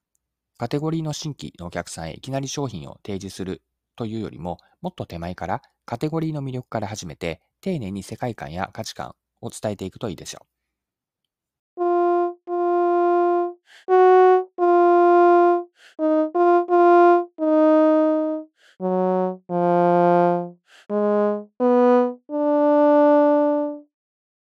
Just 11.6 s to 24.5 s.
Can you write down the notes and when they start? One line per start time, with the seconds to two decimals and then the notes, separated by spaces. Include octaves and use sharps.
11.79 F4
12.50 F4
13.90 F#4
14.60 F4
16.00 D#4
16.35 F4
16.70 F4
17.41 D#4
18.81 F#3
19.51 F3
20.90 G#3
21.61 B3
22.31 D4